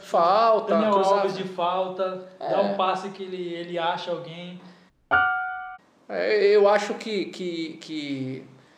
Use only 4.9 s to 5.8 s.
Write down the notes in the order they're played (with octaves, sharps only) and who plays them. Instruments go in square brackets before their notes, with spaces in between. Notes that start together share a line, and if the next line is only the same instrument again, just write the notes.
[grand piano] F#5 D6 F6 F#6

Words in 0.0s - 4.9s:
Falta, Daniel cruzamento. Alves de falta. É. Dá um passe que ele, ele acha alguém.